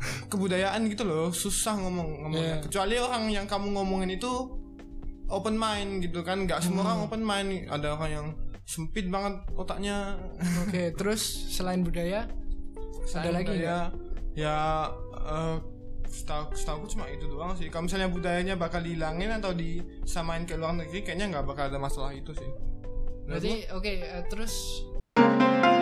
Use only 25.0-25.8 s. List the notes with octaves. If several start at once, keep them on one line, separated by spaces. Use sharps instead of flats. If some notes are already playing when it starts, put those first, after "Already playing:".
C#3 G#3 A#3 C4 A#4
C4 C5
F4 F5